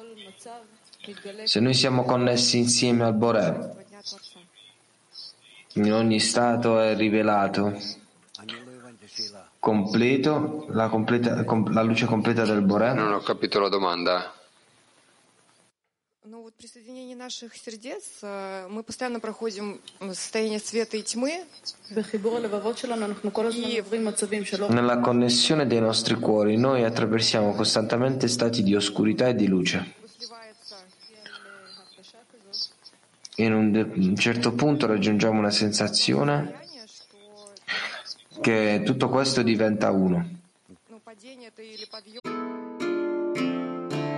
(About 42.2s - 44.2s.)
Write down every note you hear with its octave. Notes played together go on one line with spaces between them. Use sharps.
G#3 B3 E4 A4
G#3 D4 F4
F3 A3 C4
D3 A3 E4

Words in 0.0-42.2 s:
se noi siamo connessi insieme al Boré, in ogni stato è rivelato completo, la, completa, la luce completa del Boré. Non ho capito la domanda Ну вот при соединении наших сердец э, мы постоянно проходим состояние света и тьмы, Nella connessione dei nostri cuori noi attraversiamo costantemente stati di oscurità e di luce. In un, de- un certo punto raggiungiamo una sensazione che tutto questo diventa uno,